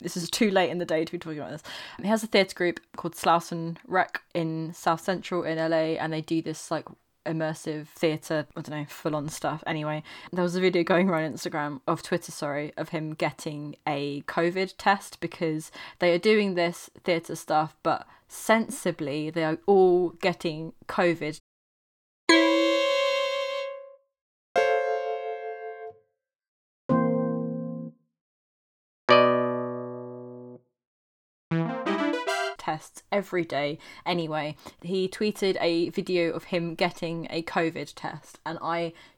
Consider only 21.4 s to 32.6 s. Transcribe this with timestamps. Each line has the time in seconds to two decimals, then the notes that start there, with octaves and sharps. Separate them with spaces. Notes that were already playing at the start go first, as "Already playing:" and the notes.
22.29 E4 C5 C#5
24.56 A4 C5 C#5 F5
26.89 E3 A#3 C4 C5
29.09 B2 D5 D#5
31.51 E3
31.65 A#3 C4
31.85 G3 G#3 D#4 E4 G4 D#5
31.98 D4 E4
32.13 B4
32.27 G4 E5 F5 B5 F6 G6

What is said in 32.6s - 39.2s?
tests every day. Anyway, he tweeted a video of him getting a COVID test, and I